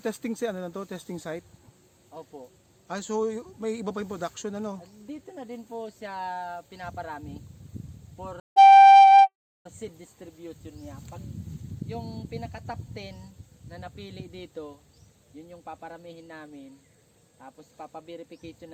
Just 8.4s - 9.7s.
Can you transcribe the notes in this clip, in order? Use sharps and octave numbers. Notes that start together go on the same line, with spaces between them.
G5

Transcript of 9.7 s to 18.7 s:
seed distribution niya. Pag yung pinaka top 10 na napili dito, yun yung paparamihin namin. Tapos papaverification